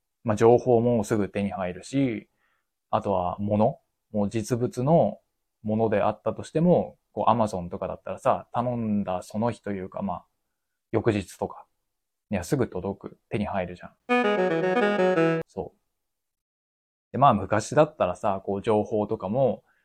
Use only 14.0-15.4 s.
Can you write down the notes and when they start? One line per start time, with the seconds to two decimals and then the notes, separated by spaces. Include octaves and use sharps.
14.10 B3
14.24 G#3
14.37 F#3
14.50 E3
14.63 F#3
14.76 B3
14.81 G#3
14.98 F#3
15.16 E3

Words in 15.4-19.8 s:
そう。で、まあ、昔だったらさ、こう、情報とかも、